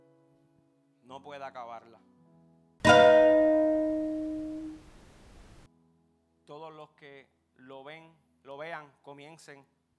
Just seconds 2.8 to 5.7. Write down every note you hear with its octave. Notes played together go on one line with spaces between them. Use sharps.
D#4 B4 F5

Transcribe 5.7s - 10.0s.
Todos los que lo ven, lo vean, comiencen